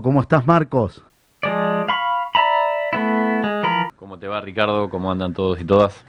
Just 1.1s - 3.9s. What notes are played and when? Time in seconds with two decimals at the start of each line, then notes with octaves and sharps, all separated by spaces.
1.43 F3 G#3 D5
1.88 F5 B5 C#6
2.35 D5 E5 A#5 B5
2.93 A3 B3 E4
3.44 G#3
3.63 E3 F3 A#4 B5